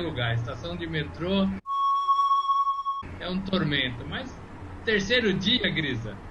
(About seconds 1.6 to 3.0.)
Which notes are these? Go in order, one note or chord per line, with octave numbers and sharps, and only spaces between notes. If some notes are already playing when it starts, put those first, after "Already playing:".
C#6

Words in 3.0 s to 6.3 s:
é um tormento. Mas terceiro dia, Grisa,